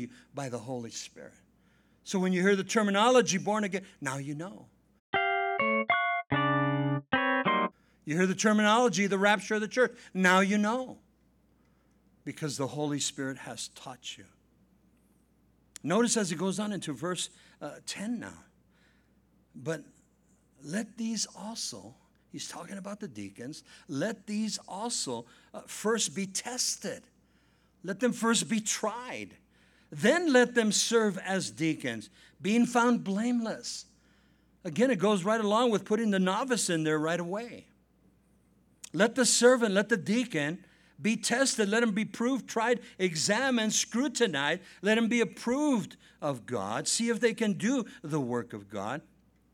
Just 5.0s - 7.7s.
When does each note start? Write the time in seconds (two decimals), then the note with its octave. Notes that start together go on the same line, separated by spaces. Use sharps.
5.14 G4 F5
5.59 A3 C#5
5.90 F5 C#6 F#6
6.32 C#3 D4 D5
7.13 C4 B4 C#5
7.45 F#3 G3 A#3 D#4 C6